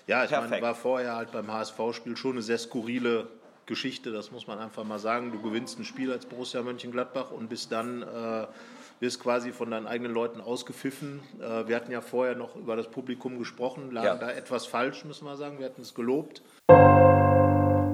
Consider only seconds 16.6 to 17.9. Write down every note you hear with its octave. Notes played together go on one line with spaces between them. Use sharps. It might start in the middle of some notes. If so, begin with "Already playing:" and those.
G1 C5